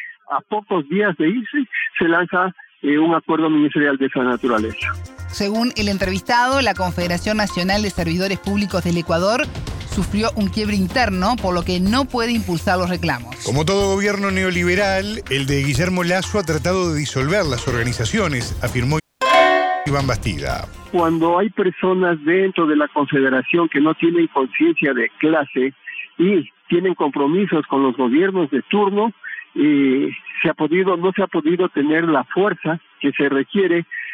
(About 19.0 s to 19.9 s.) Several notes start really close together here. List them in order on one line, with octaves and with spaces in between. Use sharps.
C5 E4 D4 F#4